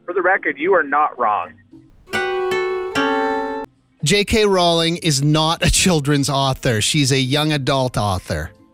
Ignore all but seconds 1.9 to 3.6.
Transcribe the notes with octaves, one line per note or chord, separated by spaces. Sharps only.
F#4 G4 B4 F#5
A4
C4 C#4 G4 A4